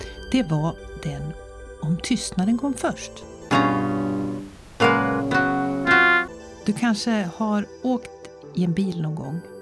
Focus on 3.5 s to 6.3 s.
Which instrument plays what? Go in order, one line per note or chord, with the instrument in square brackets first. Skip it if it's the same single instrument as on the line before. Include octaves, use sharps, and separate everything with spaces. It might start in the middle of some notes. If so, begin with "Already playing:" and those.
[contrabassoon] G2 [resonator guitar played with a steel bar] B2 C#4 F4 [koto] G#4 C#5 A#5
[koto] A#2 F#3 F5 [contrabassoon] C#3 [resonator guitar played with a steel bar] G#3 A#3 B4
[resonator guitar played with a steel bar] F#3 [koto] B3 F#4
[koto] C4 F#4 [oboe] F4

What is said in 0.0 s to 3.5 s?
det var den om tystnaden kom först.